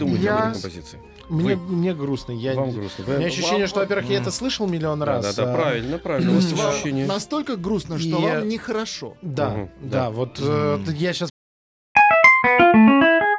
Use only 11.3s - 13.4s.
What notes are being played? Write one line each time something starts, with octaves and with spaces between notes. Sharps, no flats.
G#5
E5
C6
B3
F4
A3
C#4
E4
G#4